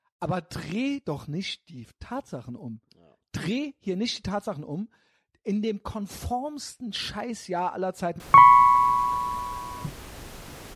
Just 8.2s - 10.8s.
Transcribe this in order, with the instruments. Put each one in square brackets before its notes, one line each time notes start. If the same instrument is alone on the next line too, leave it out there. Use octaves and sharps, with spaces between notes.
[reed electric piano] B5 C#6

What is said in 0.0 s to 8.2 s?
aber dreh doch nicht die Tatsachen um. Ja. Dreh hier nicht die Tatsachen um. In dem konformsten Scheißjahr aller Zeiten.